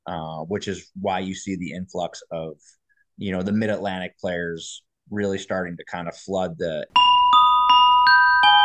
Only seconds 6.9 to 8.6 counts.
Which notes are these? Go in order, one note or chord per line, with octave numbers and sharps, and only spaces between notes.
B5 F7
D#6
B5
G6
G#5 G7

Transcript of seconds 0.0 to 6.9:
uh, which is why you see the influx of you know the Mid Atlantic players really starting to kind of flood the